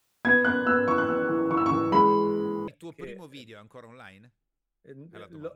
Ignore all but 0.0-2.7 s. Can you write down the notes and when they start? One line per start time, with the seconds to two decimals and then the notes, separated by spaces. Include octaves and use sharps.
0.25 B3 G#6
0.45 B3 F#6
0.66 B3 E6
0.87 E3 C#6
0.98 F#6
1.08 B3 E6
1.29 E3
1.50 E3 C#6
1.57 E6
1.66 C#6
1.71 E3
1.92 G#3 B5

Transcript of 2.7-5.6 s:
Il tuo che... primo video è ancora online? è,